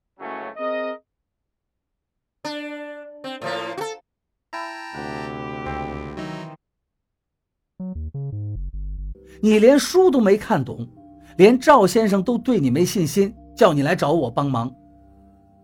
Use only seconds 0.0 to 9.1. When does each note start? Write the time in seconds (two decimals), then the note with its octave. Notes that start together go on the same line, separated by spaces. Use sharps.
0.19 F#1 C#2 C#3 F#3 A3 C#4
0.57 C4 G#4 A#4 D#5
2.45 D4
3.24 C4
3.42 A2 F3 A#3
3.77 F#4 A4
4.53 E4 G5 A5 A#5
4.94 D2 C3 G4 F#5
5.66 C#2 C4
6.17 D#3 E3 F#3 D#4 E5
7.80 F#3
7.95 D#2
8.14 C#3
8.32 G#2
8.56 F#1
8.73 G1
8.98 G1